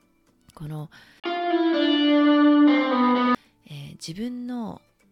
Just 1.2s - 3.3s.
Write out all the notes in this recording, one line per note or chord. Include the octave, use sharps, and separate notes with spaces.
F4
E4
D4
C4
B3
B3